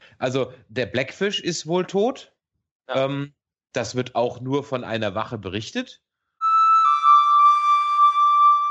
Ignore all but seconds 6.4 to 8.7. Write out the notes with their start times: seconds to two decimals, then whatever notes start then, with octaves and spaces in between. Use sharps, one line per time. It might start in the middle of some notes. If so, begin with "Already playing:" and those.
Already playing: E6
6.85 D6
7.43 D6
8.02 D6